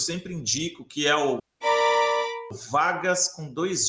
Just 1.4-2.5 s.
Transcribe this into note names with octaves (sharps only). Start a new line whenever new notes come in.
A#4 D5 A#5 B5 D6